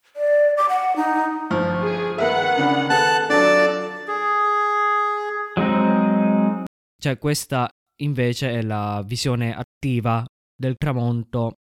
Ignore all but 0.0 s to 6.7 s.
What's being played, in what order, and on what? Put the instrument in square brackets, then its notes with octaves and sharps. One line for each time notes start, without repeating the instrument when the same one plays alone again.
[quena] D5
D6
F#5
D#4
[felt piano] G1 F3 F6
[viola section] G#4
[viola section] D#3 F#5 [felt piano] B3 A#4 E5
[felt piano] C#3 D4 B5
[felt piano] B3 G#4 A4 [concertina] A5 F#6
[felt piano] F#3 D4 [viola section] F4 A4 A5 [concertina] D5
[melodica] G#4
[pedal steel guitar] F#3 G#3 C4 D#4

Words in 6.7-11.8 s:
Cioè questa invece è la visione attiva del tramonto